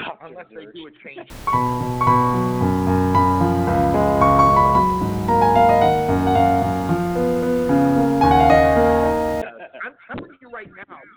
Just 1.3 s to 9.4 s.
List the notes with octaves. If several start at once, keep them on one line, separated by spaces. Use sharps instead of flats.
C#6
B2 B5
B2
C#6
B2 B5
F#3
F#2
F#2
F#2 B5
F3
C#2
G#3
C#2 C#6
C#6
C#2
B5
F#3 B5
G#2
A#3 A#5
G#5
A#3 F5
D#5
D#3 F#5
F#2
F#5
F#2 F5
F#2
F3
B3
B3
C#3
A#3
D#2 G#5
F#5
F5
D#3 D#5
A#3
D#4